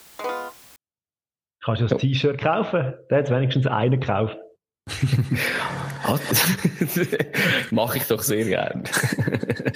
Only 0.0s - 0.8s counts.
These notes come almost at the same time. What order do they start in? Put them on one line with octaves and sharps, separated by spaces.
G#3 B3 F4